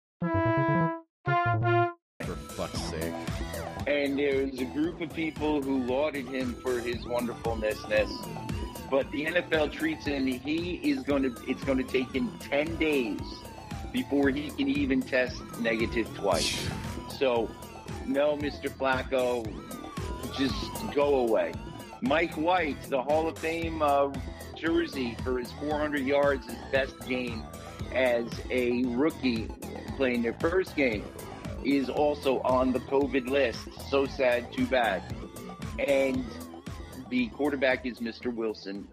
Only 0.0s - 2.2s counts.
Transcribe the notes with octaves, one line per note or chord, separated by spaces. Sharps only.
F3 E4
G2
A#2
C#3
D3
F3
E3
C#3 F4
A#2
A2
A#2 F4